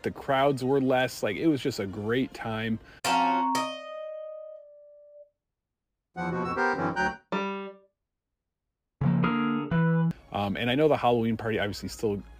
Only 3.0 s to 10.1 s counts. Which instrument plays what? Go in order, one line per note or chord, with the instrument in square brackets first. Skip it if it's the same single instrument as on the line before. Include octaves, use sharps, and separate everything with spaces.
[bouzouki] F3 C#4 F#4 [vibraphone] C4 A#5 C#6
[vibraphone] D5 [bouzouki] D#5
[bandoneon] E2 F3 F#5
D#2 B2 F3 F#4
F2 B2 F#4 E6
B3 G4 A#4 C5
F#2 D3 E3 C4 C#4
D2 F#3 G5 A#5 F#6 G6
[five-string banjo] G3
[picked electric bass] C#3 F3 A#3
[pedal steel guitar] D3 G#4 A#4 [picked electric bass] A#3
[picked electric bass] E3 [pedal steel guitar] B4